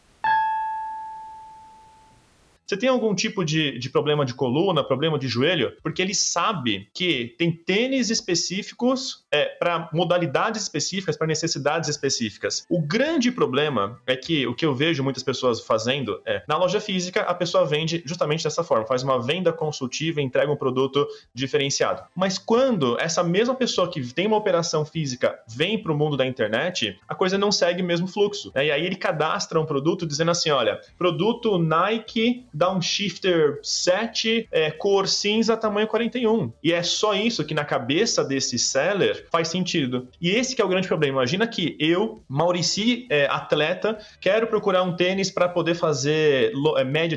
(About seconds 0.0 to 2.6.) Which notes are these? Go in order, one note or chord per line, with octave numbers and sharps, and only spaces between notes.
A5 G#6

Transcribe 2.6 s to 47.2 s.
Você tem algum tipo de, de problema de coluna, problema de joelho? Porque ele sabe que tem tênis específicos é, para modalidades específicas, para necessidades específicas. O grande problema é que o que eu vejo muitas pessoas fazendo é, na loja física, a pessoa vende justamente dessa forma, faz uma venda consultiva entrega um produto diferenciado. Mas quando essa mesma pessoa que tem uma operação física vem para mundo da internet, a coisa não segue o mesmo fluxo. Né? E aí ele cadastra um produto dizendo assim: olha, produto Nike Downshifter 7, é, cor cinza, tamanho 41. E é só isso que na cabeça desse seller faz sentido. E esse que é o grande problema. Imagina que eu, Maurici, é, atleta, quero procurar um tênis para poder fazer é, média